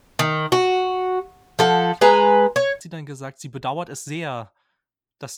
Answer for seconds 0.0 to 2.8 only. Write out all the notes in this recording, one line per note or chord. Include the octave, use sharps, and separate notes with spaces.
D#3
F#4
F3 A4 F#5
G#3 B4 G#5 A#5
C#5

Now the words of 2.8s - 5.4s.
sie dann gesagt, sie bedauert es sehr, dass